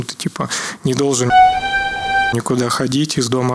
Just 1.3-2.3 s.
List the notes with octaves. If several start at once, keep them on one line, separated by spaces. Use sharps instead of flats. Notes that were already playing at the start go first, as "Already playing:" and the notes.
Already playing: F#5
G5
G5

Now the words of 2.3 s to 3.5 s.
никуда ходить, из дома